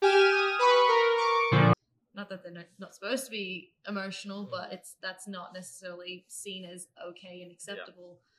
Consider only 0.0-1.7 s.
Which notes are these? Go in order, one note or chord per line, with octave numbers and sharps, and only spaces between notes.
G4 G#5 F6 D#7 E7
D#6
B4 B5 C#6
A#4
C#6 D6
A#2 D3 F3